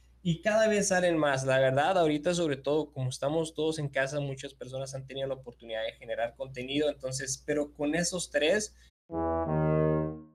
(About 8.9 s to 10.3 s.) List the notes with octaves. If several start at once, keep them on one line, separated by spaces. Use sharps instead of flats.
E2 E3
D#2 D#3